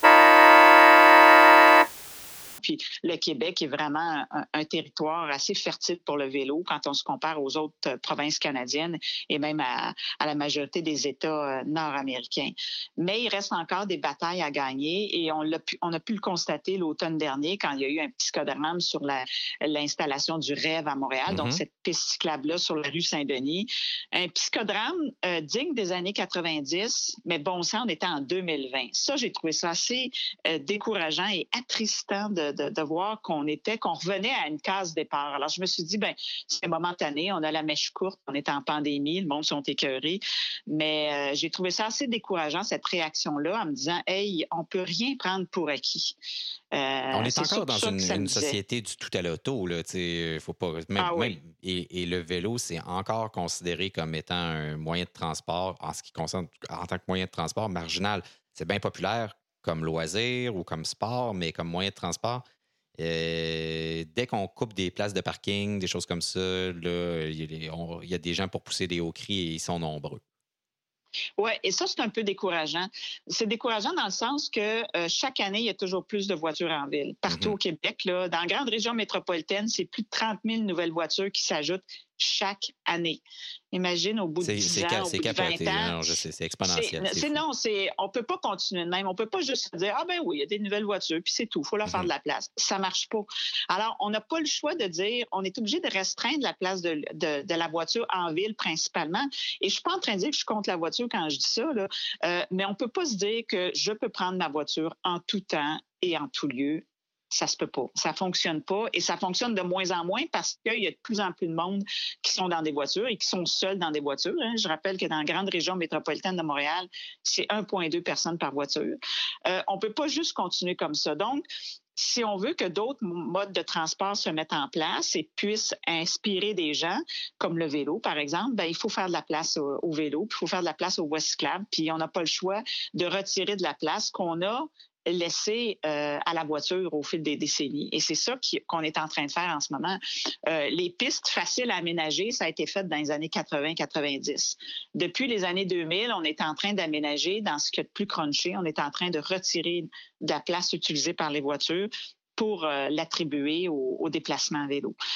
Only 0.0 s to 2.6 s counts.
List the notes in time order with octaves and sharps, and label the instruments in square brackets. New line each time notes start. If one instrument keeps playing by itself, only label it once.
[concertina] D#4 F4 A#4 C#5 A5 B5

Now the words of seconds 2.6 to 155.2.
Puis le Québec est vraiment un, territoire assez fertile pour le vélo quand on se compare aux autres euh, provinces canadiennes et même à, la majorité des États nord-américains. Mais il reste encore des batailles à gagner et on l'a pu, on a pu le constater l'automne dernier quand il y a eu un psychodrame sur l'installation du rêve à Montréal, donc mm-hmm. cette piste cyclable là sur la rue Saint-Denis, un psychodrame digne des années 90, mais bon sang, on était en 2020. Ça, j'ai trouvé ça assez euh, décourageant et attristant de, de, voir qu'on était, qu'on revenait à une case départ. Alors, je me suis dit, ben, c'est momentané, on a la mèche courte, on est en pandémie, le monde sont écœurés. Mais euh, j'ai trouvé ça assez décourageant, cette réaction-là, en me disant, hey, on peut rien prendre pour acquis. Euh, on est, encore dans une, société du tout à l'auto, là. Faut pas. Ah et, et, le vélo, c'est encore considéré comme étant un moyen de transport en ce qui concerne en tant que moyen de transport marginal. C'est bien populaire comme loisir ou comme sport, mais comme moyen de transport. Euh, dès qu'on coupe des places de parking, des choses comme ça, il y a des gens pour pousser des hauts cris et ils sont nombreux. Oui, et ça, c'est un peu décourageant. C'est décourageant dans le sens que euh, chaque année, il y a toujours plus de voitures en ville. Partout mm-hmm. au Québec, là, dans la grande région métropolitaine, c'est plus de 30 000 nouvelles voitures qui s'ajoutent chaque année. Imagine au bout de 10 ans, au bout de 20 ans. c'est exponentiel. C'est non, c'est on peut pas continuer de même. On peut pas juste dire ah ben oui, il y a des nouvelles voitures puis c'est tout, faut leur faire de la place. Ça marche pas. Alors on n'a pas le choix de dire on est obligé de restreindre la place de, de, de, la voiture en ville principalement. Et je suis pas en train de dire que je contre la voiture quand je dis ça là, euh, mais on peut pas se dire que je peux prendre ma voiture en tout temps et en tout lieu ça se peut pas. Ça fonctionne pas et ça fonctionne de moins en moins parce qu'il y a de plus en plus de monde qui sont dans des voitures et qui sont seuls dans des voitures. Hein. Je rappelle que dans la grande région métropolitaine de Montréal, c'est 1,2 personnes par voiture. Euh, on peut pas juste continuer comme ça. Donc, si on veut que d'autres modes de transport se mettent en place et puissent inspirer des gens, comme le vélo, par exemple, ben, il faut faire de la place au, vélo, puis il faut faire de la place au voies cyclables, puis on n'a pas le choix de retirer de la place qu'on a laissé euh, à la voiture au fil des décennies. Et c'est ça qu'on est en train de faire en ce moment. Euh, les pistes faciles à aménager, ça a été fait dans les années 80-90. Depuis les années 2000, on est en train d'aménager dans ce qui est de plus crunché. On est en train de retirer de la place utilisée par les voitures pour euh, l'attribuer au, déplacement à vélo.